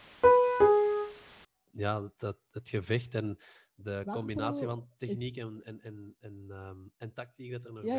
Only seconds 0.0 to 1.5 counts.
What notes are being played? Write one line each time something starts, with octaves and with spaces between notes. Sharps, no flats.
B4
G#4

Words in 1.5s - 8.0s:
ja, het, het gevecht en de combinatie van techniek en, en, en, en, ehm, en tactiek dat er nog Ja,